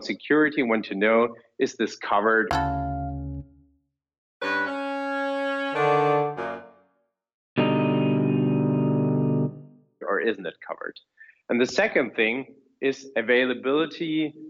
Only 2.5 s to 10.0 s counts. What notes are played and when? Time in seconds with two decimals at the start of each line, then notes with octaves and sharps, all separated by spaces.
2.51 D2 C#3 C#4 E4 F#4 A4 F5
4.42 G2 C#4 B4
4.67 C#4
5.75 D3 D#3 D4
6.37 F#2 A#2
7.58 B2 D3 G3 D#4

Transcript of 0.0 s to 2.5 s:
security and want to know is this covered